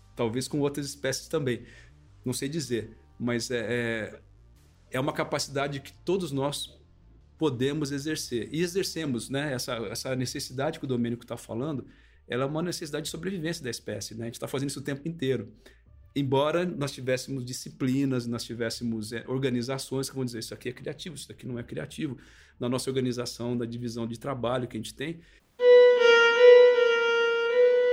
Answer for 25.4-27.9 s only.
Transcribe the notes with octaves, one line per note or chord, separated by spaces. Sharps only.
B4
A#4
B4
A#4
B4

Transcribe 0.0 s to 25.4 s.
talvez com outras espécies também. Não sei dizer, mas é, é, é uma capacidade que todos nós podemos exercer. E exercemos, né? Essa, essa necessidade que o Domênico está falando, ela é uma necessidade de sobrevivência da espécie, né? A gente está fazendo isso o tempo inteiro. Embora nós tivéssemos disciplinas, nós tivéssemos é, organizações que vão dizer isso aqui é criativo, isso aqui não é criativo. Na nossa organização da divisão de trabalho que a gente tem,